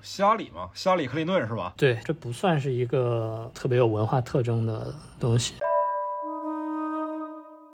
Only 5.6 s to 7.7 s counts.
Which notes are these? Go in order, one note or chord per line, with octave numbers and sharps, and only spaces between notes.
D5 E5 B5
D#4
D#4